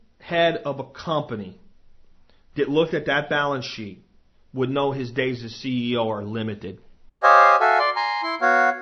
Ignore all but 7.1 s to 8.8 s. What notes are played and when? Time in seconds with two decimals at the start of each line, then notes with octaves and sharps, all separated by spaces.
7.23 G4 C5 C#5 D#5 F5 G#5
7.60 F#4 A4 E5 F5 G#5
7.79 D5 C6
7.96 G#5 A#5 C6
8.23 E4 C6
8.41 B3 F#4 C#5 F5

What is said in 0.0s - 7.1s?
head of a company that looked at that balance sheet would know his days as CEO are limited.